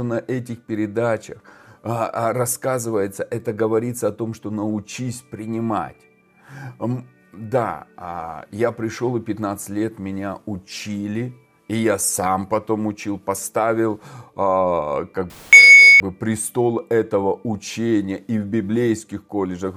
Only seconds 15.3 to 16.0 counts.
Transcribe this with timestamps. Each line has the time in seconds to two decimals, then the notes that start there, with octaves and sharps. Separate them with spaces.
15.53 C#7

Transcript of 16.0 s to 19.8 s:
бы престол этого учения и в библейских колледжах.